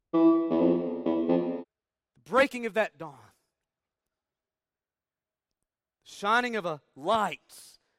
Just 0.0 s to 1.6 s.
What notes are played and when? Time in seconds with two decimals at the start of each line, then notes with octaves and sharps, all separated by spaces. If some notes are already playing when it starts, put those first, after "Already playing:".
0.14 E3
0.50 E2
0.59 F2
1.06 E2
1.29 F2